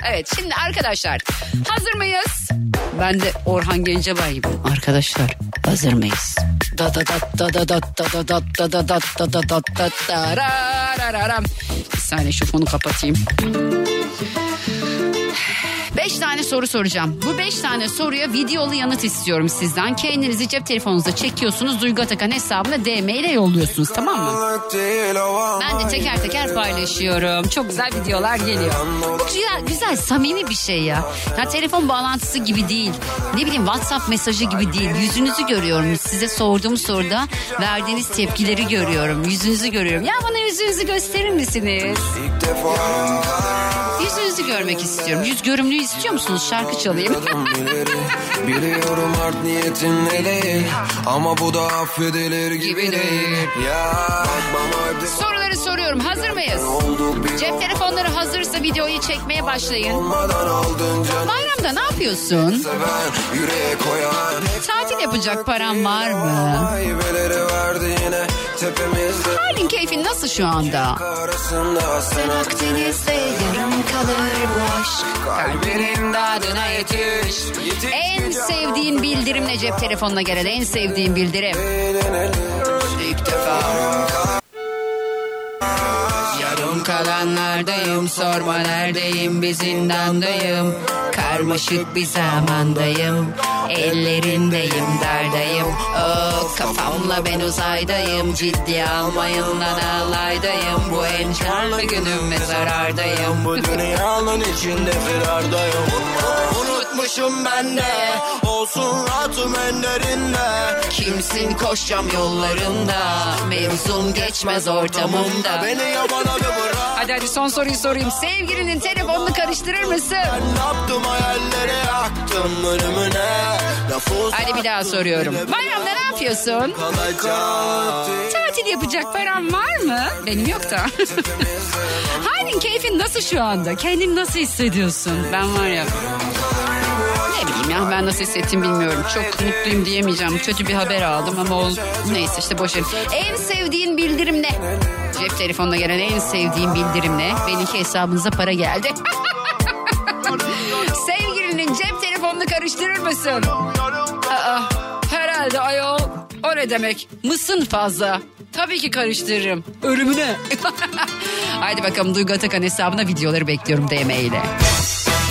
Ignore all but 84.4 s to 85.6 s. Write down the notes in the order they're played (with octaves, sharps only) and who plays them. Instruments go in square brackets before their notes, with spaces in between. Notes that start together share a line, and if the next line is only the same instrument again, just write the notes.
[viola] A4 F#5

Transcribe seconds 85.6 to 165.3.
Yarım kalanlardayım sorma neredeyim bir zindandayım. Karmaşık bir zamandayım. Ellerindeyim derdayım. Oh, kafamla ben uzaydayım. Ciddi almayın lan alaydayım. Bu en karlı günüm ve zarardayım. Bu dünyanın içinde firardayım Unutmuşum ben de Olsun rahatım en derinde Kimsin koşacağım yollarında Mevzum geçmez ortamımda Beni yabana bir bırak Hadi hadi son soruyu sorayım Sevgilinin telefonunu karıştırır mısın? Hadi bir daha soruyorum Bayramda ne yapıyorsun? Tatil yapacak paran var mı? Benim yok da Halin keyfin nasıl şu anda? Kendini nasıl hissediyorsun? Ben var ya ya ben nasıl hissettim bilmiyorum. Çok mutluyum diyemeyeceğim. Kötü bir haber aldım ama o neyse işte boş ver. En sevdiğin bildirim ne? Cep telefonuna gelen en sevdiğin bildirim ne? Benimki hesabınıza para geldi. Sevgilinin cep telefonunu karıştırır mısın? Aa, herhalde ayol. O ne demek? Mısın fazla? Tabii ki karıştırırım. Ölümüne. Haydi bakalım Duygu Atakan hesabına videoları bekliyorum DM ile.